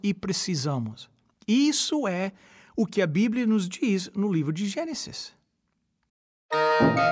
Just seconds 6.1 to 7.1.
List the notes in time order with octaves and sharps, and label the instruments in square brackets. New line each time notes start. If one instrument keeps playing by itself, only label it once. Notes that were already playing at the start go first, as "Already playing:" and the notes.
[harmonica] A#4 D#5 A#5 [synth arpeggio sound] A#6
[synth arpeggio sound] A#2 C#3 E3
[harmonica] D#5 F5 [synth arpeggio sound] C#7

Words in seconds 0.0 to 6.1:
e precisamos. Isso é o que a Bíblia nos diz no livro de Gênesis.